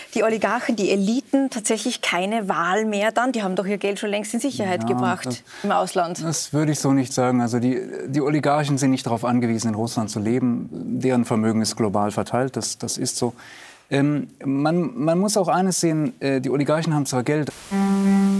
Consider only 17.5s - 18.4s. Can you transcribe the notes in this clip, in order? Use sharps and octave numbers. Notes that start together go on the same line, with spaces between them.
G3
G3